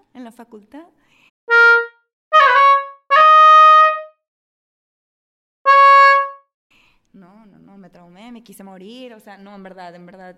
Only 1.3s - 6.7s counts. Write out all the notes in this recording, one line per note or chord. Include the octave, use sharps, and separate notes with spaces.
A#4
D#5
C#5
B4
C#5
C#5
D#5
C#5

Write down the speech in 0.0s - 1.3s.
en la facultad,